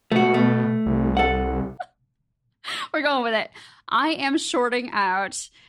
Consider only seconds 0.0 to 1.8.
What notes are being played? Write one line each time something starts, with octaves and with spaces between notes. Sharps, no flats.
B2 A3 F#4
A3
C2
A4 F#5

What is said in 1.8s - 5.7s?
We're going with it. I am shorting out